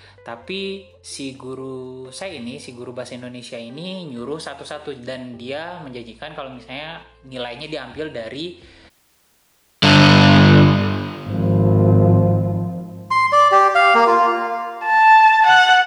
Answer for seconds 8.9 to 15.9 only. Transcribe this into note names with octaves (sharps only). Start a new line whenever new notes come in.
G2 D3
G#1 F3
C6
D5
G4
F5
A#3
F4
A5
F#5